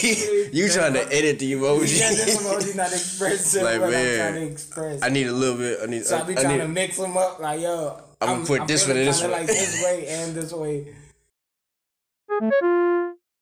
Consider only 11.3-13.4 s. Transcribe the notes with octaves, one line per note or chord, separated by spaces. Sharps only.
G#4
A3
C#5
F4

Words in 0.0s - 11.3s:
you trying to edit the emoji. Yeah, this emoji not expressing Like, man, I'm trying to express. I need a little bit. I need. so I I, be I trying need, to mix them up. Like, yo, I'ma put this one and this one. like this way and this way.